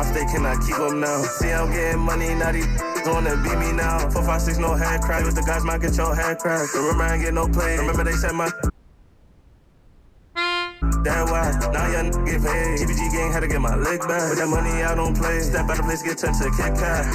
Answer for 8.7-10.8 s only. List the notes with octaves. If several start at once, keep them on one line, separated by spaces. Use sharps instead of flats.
F4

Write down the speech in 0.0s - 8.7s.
Off they cannot keep up now. See, I'm getting money, these wanna beat me now. Four, five, six, no head crack. With the guys might get your head cracked. Remember, I ain't get no play. Remember, they said my